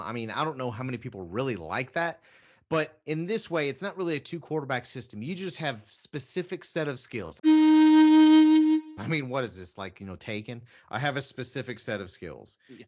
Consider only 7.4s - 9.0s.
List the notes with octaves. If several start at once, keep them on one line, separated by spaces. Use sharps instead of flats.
D#4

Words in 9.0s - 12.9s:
I mean, what is this like? You know, taken. I have a specific set of skills. Yeah.